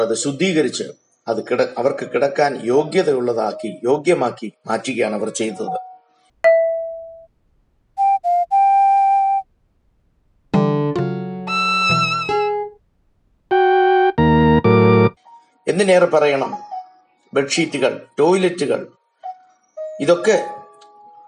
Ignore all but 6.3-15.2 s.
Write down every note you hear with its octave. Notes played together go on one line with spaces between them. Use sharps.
E5
G5
F5
G5
D3 E3 G3 D4
C#3 F#3 F4
E6
B2 E3
G#4
F#4 G5
D#2 A#3 A#5
A2 F#3 A#4 D6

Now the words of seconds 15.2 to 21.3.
എന്തിനേറെ പറയണം? ബെഡ്ഷീറ്റുകൾ ടോയ്ലറ്റുകൾ ഇതൊക്കെ